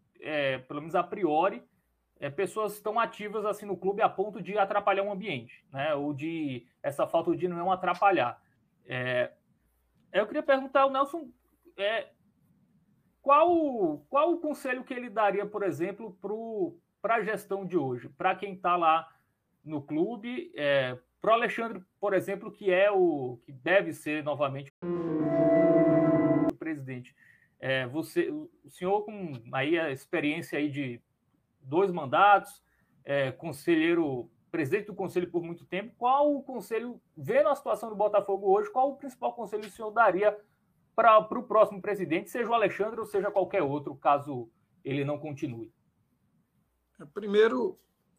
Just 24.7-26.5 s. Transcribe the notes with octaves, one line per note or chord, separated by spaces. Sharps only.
F3
E3
D#3
D3 E5
E3
D#3
E3
F3
E3
D#3
D3
D3
C#3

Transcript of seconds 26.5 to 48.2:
o presidente. É, você, o senhor com aí a experiência aí de dois mandatos, é, conselheiro, presidente do conselho por muito tempo, qual o conselho, vendo a situação do Botafogo hoje, qual o principal conselho que o senhor daria para o próximo presidente, seja o Alexandre ou seja qualquer outro, caso ele não continue? É, primeiro,